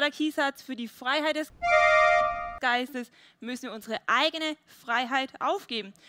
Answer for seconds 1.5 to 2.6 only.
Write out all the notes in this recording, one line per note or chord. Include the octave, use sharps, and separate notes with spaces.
D#5 F5 D6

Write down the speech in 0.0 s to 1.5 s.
der Keysatz. Für die Freiheit des